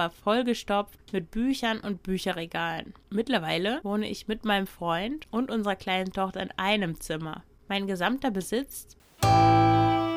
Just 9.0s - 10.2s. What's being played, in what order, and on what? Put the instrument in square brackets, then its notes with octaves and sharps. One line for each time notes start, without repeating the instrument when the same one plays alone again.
[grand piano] A1 [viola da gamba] E4 [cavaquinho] G4